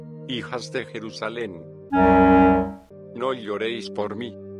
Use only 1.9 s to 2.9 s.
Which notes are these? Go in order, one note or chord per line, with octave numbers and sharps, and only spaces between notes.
C2 F#2 F#3 C#4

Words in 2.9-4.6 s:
no lloréis por mí,